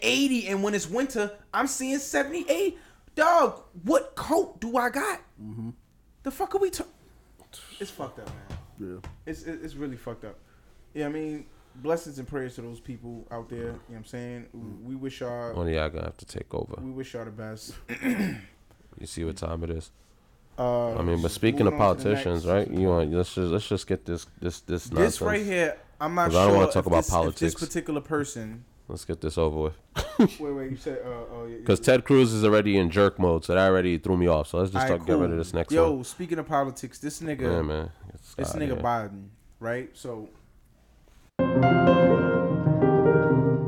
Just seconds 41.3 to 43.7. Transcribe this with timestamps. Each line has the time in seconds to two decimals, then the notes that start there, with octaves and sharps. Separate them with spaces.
41.39 F2 C5
41.55 C3
41.63 F5
41.71 F3
41.87 F2 C5
42.03 F2
42.10 A#4
42.18 F2
42.34 F2
42.50 D#3
42.66 D#3
42.82 F2 G4
42.98 D#3
43.05 A#4
43.14 D#3
43.29 C3
43.45 C3